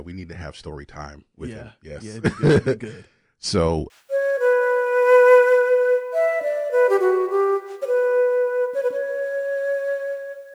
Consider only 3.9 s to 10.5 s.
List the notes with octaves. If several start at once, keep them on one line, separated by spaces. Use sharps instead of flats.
C#5
B4
E5
D5
B4
G4
F#4
G4
C#5
B4
C#5
B4
C#5